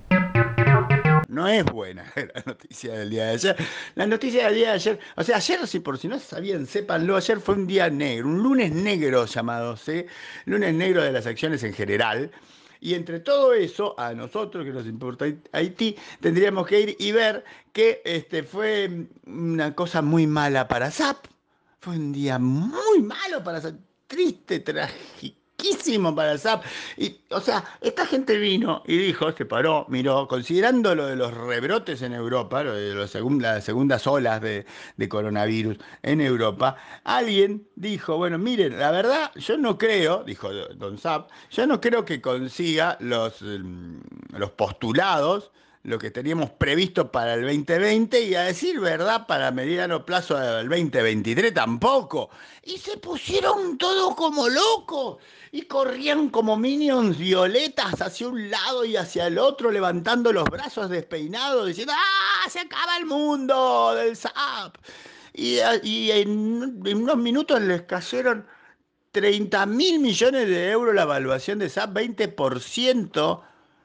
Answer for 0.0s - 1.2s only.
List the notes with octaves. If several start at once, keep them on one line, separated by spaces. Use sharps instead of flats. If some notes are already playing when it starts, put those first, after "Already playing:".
F#3
A#2
A#2
C#3
B2
C#3
D#3